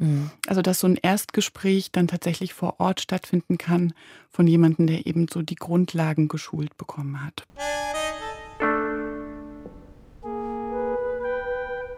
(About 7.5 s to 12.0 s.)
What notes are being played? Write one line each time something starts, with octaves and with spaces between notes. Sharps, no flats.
D4 G#5
D#4 D#5
A4
A3 D4 A4
A#3 G#4
B4
G5